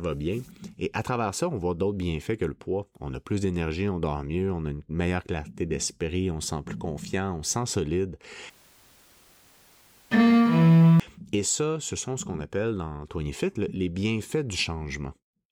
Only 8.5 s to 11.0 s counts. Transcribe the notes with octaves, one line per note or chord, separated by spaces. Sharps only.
A#3
E3